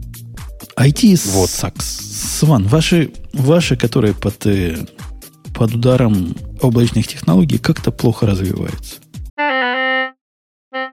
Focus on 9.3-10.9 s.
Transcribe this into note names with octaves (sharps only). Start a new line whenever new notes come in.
D4
C4
B3
C4
C4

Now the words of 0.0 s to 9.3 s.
IT вот. сакс. Сван, ваши, ваши, которые под, э, под ударом облачных технологий, как-то плохо развиваются.